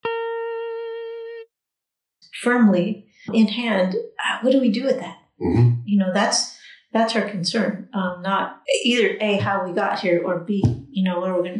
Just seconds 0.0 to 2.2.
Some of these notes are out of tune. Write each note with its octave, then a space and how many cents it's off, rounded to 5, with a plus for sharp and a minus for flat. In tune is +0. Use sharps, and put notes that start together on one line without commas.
A#4 -25